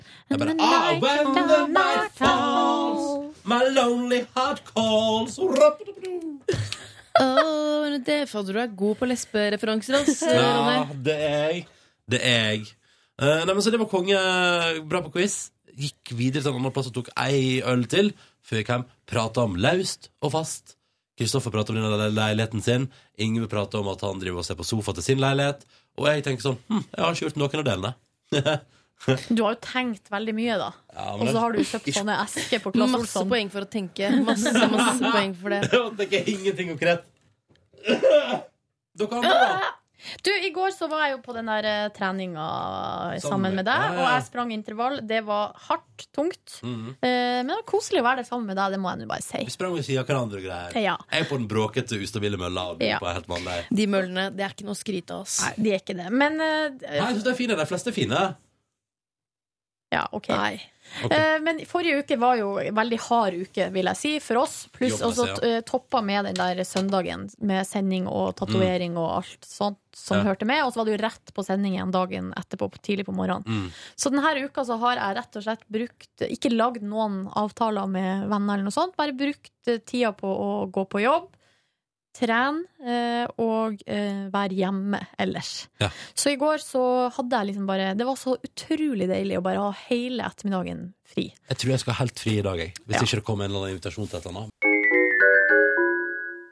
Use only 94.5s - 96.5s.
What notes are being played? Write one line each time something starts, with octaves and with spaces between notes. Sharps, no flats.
D#4 G#4 C5 C#7
C7
B6
D#4 F#4 B4 A#6 C7
A6
G4 B4 D5 F#6 G#6
G6 A6
D#4 G#4 C#5 F#6 G#6
F4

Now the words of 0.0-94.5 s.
Jeg bare ah, When the night falls My lonely heart calls men det fader, du er god på lesbereferanser, altså. Ja, det er jeg. Det er jeg. Uh, nei, men så det var konge. Bra på quiz. Gikk videre til en annen plass og tok ei øl til. Før jeg hjem. Prata om laust og fast. Kristoffer prater om denne leiligheten sin. Ingve prater om at han driver og ser på sofa til sin leilighet. Og jeg tenker sånn hm, Jeg har ikke gjort noen av delene. Du har jo tenkt veldig mye, da. Ja, men Og så har du kjøpt sånne esker på Claes Masse Olsson. poeng for å tenke. Masse, masse poeng for det. Det er ingenting konkret. Dere andre, da? Du, I går så var jeg jo på den der eh, treninga sammen med deg, og jeg sprang intervall. Det var hardt, tungt. Mm -hmm. men det var koselig å være der sammen med deg, det må jeg nå bare si. Vi sprang ved siden av hverandre og greier. Ja. Jeg er på den bråkete, ustabile mølla. Og Ja. på helt vanlig. De møllene, det er ikke noe å skryte av, oss. Nei, de er ikke det. Men uh, Nei, jeg syns de er fine. De fleste er fine. Ja, ok. Nei. Okay. Eh, men forrige uke var jo en veldig hard uke, vil jeg si, for oss. Pluss også ja. toppa med den der søndagen med sending og tatovering og alt sånt som Ja. hørte med. Og så var det jo rett på sending igjen dagen etterpå, tidlig på morgenen. Mm. Så denne uka så har jeg rett og slett brukt Ikke lagd noen avtaler med venner eller noe sånt, bare brukt eh, tida på å gå på jobb. Trene eh, og eh, være hjemme ellers. Ja. Så i går så hadde jeg liksom bare Det var så utrolig deilig å bare ha hele ettermiddagen fri. Jeg tror jeg skal ha helt fri i dag, jeg. Hvis Ja. ikke det kommer en eller annen invitasjon til et eller annet.